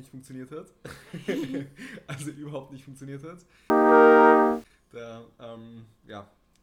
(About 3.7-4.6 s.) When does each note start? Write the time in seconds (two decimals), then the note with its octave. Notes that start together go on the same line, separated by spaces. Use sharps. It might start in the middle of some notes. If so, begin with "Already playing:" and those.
Already playing: A#3 D#4 G4
3.90 A#4